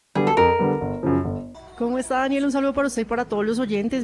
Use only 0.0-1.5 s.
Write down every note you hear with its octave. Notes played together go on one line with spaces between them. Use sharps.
D3 G3 B3 G#4
A4
F2 A#4
D3 G3 B3
G1
F#2 C#3 F3
G1